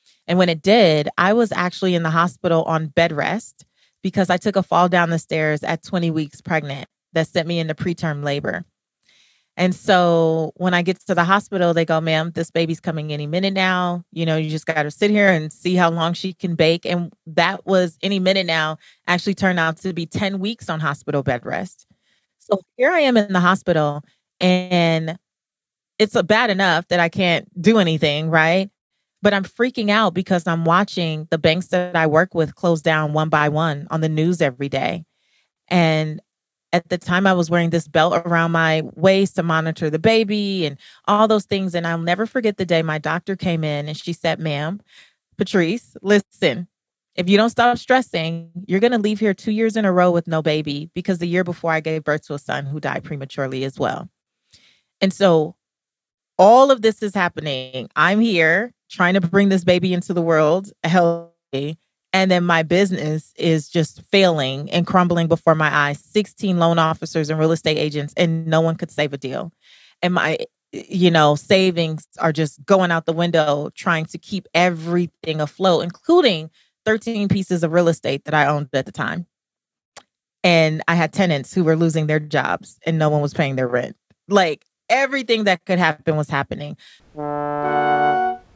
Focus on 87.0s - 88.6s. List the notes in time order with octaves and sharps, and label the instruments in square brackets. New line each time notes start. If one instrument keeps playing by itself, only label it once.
[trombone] D3
[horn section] A#3 F#4 F#5